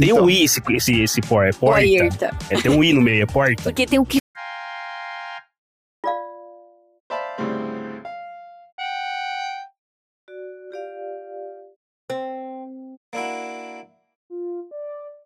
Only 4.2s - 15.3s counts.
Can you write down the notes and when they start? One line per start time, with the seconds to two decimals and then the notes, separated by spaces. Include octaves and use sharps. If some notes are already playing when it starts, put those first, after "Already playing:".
4.36 F5 G5 G#5 A#5 C6
6.04 F4 D5 F5
7.10 C5 D5 E5 F5 A5 B5
7.38 D2 A2 C#3 G3 C4
8.05 F5
8.79 F#5 G5
10.28 F#4 D5
10.71 F4 G4 D5 F5
12.10 C4
13.13 A#3 D4 E4 F#4
14.30 F4
14.71 D5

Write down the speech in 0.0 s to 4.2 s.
Tem então. um I esse, esse, esse por, é Porta. Poirta. É, tem um I no meio, é Porta. Porque tem o que